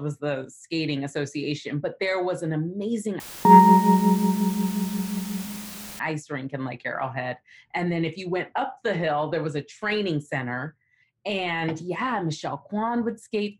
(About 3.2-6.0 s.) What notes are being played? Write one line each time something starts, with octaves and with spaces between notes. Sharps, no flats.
F#3 G#3 A#5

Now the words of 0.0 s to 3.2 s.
was the skating association, but there was an amazing